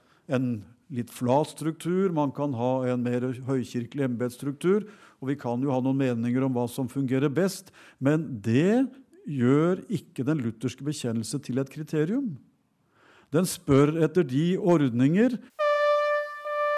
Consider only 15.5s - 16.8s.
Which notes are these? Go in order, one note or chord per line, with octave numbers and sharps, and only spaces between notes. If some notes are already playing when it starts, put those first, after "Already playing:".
D5
D5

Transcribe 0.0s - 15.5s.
en litt flat struktur, man kan ha en mer høykirkelig embetsstruktur, og vi kan jo ha noen meninger om hva som fungerer best, men det gjør ikke den lutherske bekjennelse til et kriterium. Den spør etter de ordninger